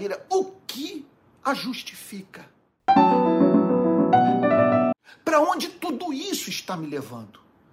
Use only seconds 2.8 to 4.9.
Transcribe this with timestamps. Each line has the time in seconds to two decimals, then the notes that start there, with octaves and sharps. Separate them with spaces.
2.88 G5
2.96 F#3 A5
3.11 B3
3.25 E4
3.40 F#3
3.54 F#3
3.69 B3
3.84 E4
3.98 F#3
4.13 B2 F#5
4.27 G3
4.42 D4 D5
4.51 E5
4.57 B2 D5
4.72 B2 E5